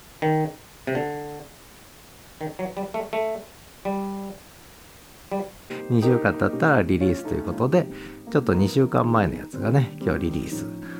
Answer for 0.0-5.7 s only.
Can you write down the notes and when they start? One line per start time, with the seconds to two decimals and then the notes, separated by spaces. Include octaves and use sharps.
0.22 D#3
0.87 C3
0.95 D3
2.41 D#3
2.59 F#3
2.77 G3
2.94 A3
3.13 A3
3.85 G3
5.32 G3